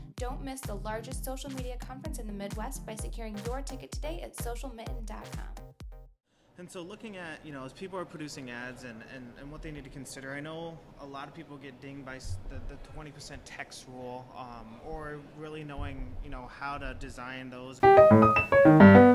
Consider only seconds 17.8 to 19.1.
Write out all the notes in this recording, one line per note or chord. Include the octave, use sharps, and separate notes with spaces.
G4
D#5
A2
D#6
E7
C#5
D#3
G2
B3